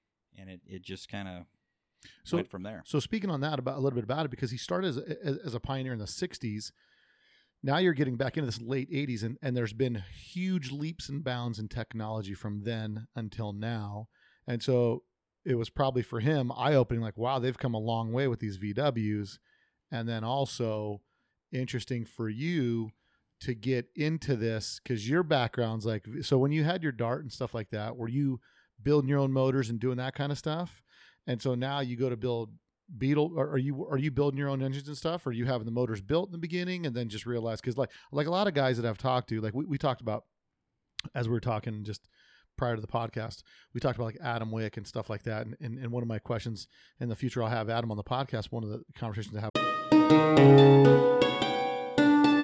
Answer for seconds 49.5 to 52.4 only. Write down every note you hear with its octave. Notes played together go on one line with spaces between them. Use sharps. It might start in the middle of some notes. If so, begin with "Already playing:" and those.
D#5
D#4
D#3
C#3
A5
B3
C#5
G5
D4
A5